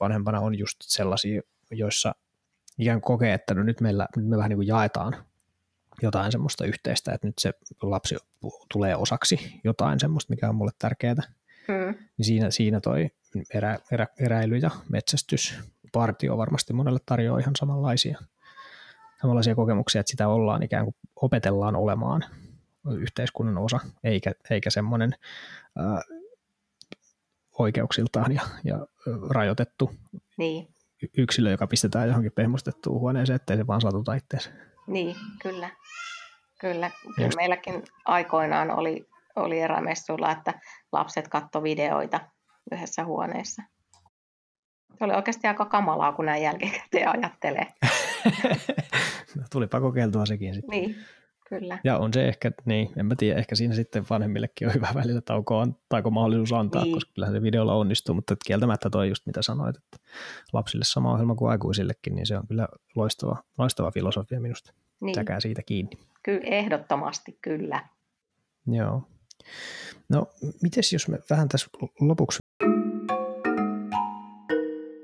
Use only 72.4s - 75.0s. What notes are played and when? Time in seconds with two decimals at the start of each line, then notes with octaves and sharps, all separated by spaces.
72.61 G#3 A3 D#4 F4 G4 G#4
73.09 C5 F#5 C#6
73.45 A#3 D#4 G4 A4 F#5
73.57 G#3 F#5
73.92 F#5 G#5 A#5 B5
74.50 D#4 A#4 B4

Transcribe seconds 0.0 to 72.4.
vanhempana on just sellaisia, joissa ikään kokee, että no nyt, meillä, nyt me vähän niin kuin jaetaan jotain semmoista yhteistä, että nyt se lapsi tulee osaksi jotain semmoista, mikä on mulle tärkeää. Hmm. Niin siinä, siinä toi erä, erä, eräily ja metsästys, partio varmasti monelle tarjoaa ihan samanlaisia, samanlaisia kokemuksia, että sitä ollaan ikään kuin opetellaan olemaan yhteiskunnan osa, eikä, eikä semmoinen ää, oikeuksiltaan ja, ja rajoitettu niin. yksilö, joka pistetään johonkin pehmustettuun huoneeseen, ettei se vaan satuta itseensä. Niin, kyllä. Kyllä, kyllä meilläkin aikoinaan oli, oli erämessuilla, että lapset katto videoita yhdessä huoneessa. Se oli oikeasti aika kamalaa, kun näin jälkikäteen ajattelee. no, tulipa kokeiltua sekin sitten. Niin, kyllä. Ja on se ehkä, niin, en mä tiedä, ehkä siinä sitten vanhemmillekin on hyvä välillä taukoa taiko mahdollisuus antaa, niin. koska kyllähän se videolla onnistuu, mutta kieltämättä toi just mitä sanoit, että lapsille sama ohjelma kuin aikuisillekin, niin se on kyllä loistava, loistava filosofia minusta. Niin. Säkää siitä kiinni. Kyllä, ehdottomasti kyllä. Joo. No, mites jos me vähän tässä lopuksi